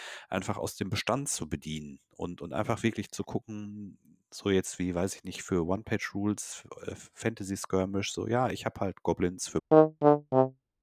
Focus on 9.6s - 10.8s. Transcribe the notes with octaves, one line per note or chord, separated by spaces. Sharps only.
D#3
D3
C3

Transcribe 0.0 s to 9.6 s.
einfach aus dem Bestand zu bedienen und, und einfach wirklich zu gucken, so jetzt wie, weiß ich nicht, für One-Page-Rules, äh, Fantasy Skirmish, so ja, ich habe halt Goblins für